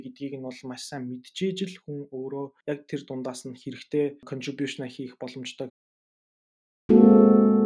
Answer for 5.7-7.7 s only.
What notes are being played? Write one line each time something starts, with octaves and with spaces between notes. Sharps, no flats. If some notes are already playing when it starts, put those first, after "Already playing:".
G#3 A#3 C4 F#4 A4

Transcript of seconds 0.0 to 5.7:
гэдгийг нь бол маш сайн мэдчихэж л хүн өөрөө яг тэр дундаас нь хэрэгтэй contribution хийх боломжтой